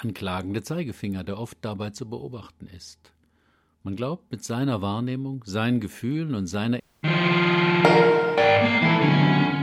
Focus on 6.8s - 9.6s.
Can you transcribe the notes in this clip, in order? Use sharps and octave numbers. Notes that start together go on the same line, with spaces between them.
D#3 F3
A#4
G#2 D5 G5
A#3 A#5
E3 E4 A4
D3 F#3 B3 C#4